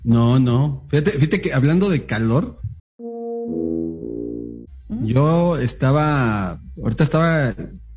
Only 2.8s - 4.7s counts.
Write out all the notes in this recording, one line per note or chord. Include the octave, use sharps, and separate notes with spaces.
A#3
E2
A#1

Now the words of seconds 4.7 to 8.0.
yo estaba, ahorita estaba,